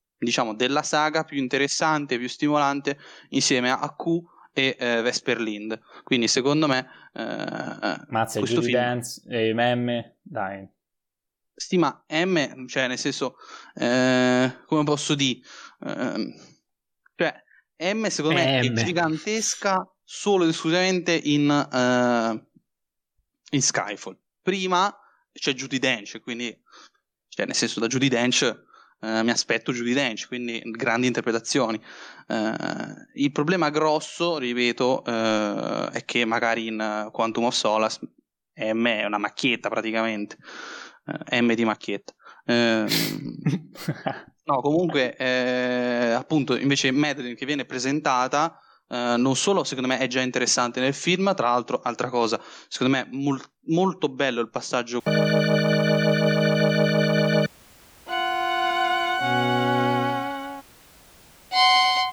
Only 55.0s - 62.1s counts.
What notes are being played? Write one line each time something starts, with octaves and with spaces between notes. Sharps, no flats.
D#3 G#3 D5 F#6
F4 F#5
B2 C#4
F#5 C6